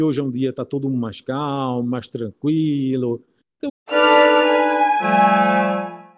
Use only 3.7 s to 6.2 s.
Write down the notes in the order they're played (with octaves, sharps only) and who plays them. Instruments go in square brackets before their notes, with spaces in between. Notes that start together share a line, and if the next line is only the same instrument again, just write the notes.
[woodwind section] D4 D#4 B4 [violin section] A4 D5 F6
[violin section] G#5
[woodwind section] F3 G3 A3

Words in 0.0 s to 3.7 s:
hoje é um dia está todo mundo mais calmo, mais tranquilo. Então